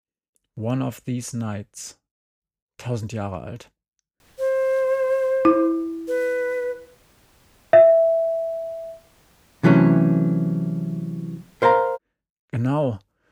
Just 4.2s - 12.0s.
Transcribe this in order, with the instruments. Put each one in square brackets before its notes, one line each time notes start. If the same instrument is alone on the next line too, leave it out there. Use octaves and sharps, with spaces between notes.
[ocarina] C5
[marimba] E4
[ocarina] B4
[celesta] E5
[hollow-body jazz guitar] C3 E3 F#3 A3 C#4
A#4 C5 F5 F#5 A#5